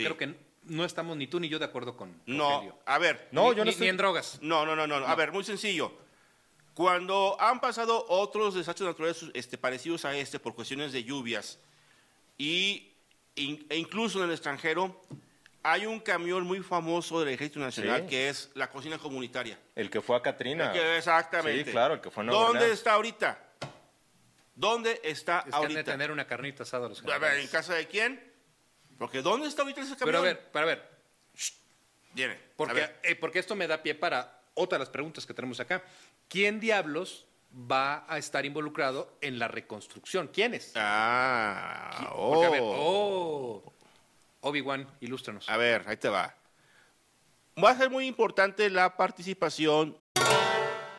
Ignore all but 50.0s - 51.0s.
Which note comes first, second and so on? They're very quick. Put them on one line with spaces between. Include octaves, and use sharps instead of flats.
F#4 A#4 A3 G3